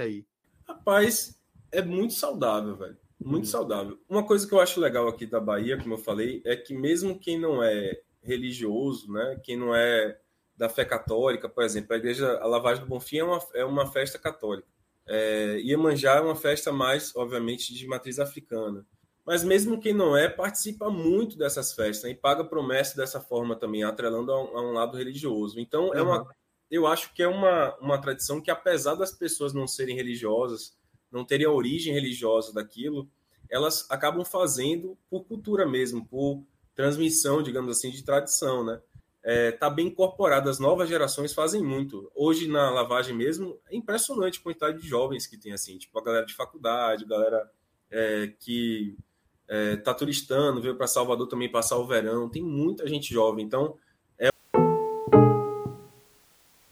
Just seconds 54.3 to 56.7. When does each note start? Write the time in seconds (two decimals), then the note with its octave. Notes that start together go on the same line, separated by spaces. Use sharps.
54.54 E3 B3 F#4 A4 B4
55.13 B2 G#3 D4 G#4 A4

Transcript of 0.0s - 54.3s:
aí? Rapaz, é muito saudável, velho. Muito hum. saudável. Uma coisa que eu acho legal aqui da Bahia, como eu falei, é que mesmo quem não é religioso, né, quem não é da fé católica, por exemplo, a igreja, a Lavagem do Bonfim é uma, é uma festa católica. É, Iemanjá é uma festa mais, obviamente, de matriz africana. Mas mesmo quem não é, participa muito dessas festas e paga promessa dessa forma também, atrelando a um, a um lado religioso. Então, uhum. é uma, eu acho que é uma, uma tradição que, apesar das pessoas não serem religiosas, não terem a origem religiosa daquilo, elas acabam fazendo por cultura mesmo, por transmissão, digamos assim, de tradição, né? Está é, tá bem incorporado. As novas gerações fazem muito. Hoje, na lavagem mesmo, é impressionante a quantidade de jovens que tem, assim, tipo a galera de faculdade, galera é, que está é, turistando, veio para Salvador também passar o verão. Tem muita gente jovem. Então, é